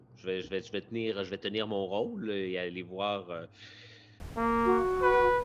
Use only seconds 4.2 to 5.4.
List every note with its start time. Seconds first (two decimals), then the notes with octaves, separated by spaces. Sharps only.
4.37 A#3
4.66 F#4
5.02 B4